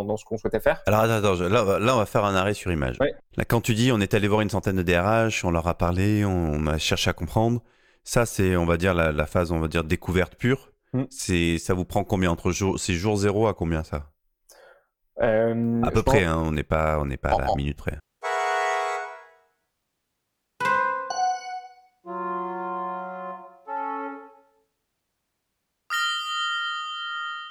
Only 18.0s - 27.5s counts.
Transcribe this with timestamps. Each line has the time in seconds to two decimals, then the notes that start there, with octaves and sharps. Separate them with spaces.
18.23 G#4 A#4 B4 E5 F#5 C#6
20.60 B4 C5
21.10 F#5
22.06 F#3 F4
23.68 C#4 A4
25.90 D#6 F6 A#6 G7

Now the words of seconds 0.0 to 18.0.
dans ce qu'on souhaitait faire. Alors attends, attends là, là, on va faire un arrêt sur image. Là, quand tu dis on est allé voir une centaine de DRH, on leur a parlé, on, a cherché à comprendre. Ça, c'est, on va dire, la, la, phase, on va dire, découverte pure. Mm. C'est, ça vous prend combien entre jours, c'est jour zéro à combien ça? Euh, À peu près, hein, on n'est pas, on n'est pas à la minute près.